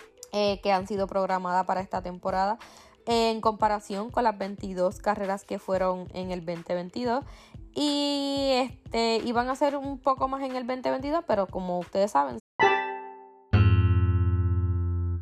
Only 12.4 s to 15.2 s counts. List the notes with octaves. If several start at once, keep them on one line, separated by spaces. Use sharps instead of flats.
G4 A5 B5
F2 G#2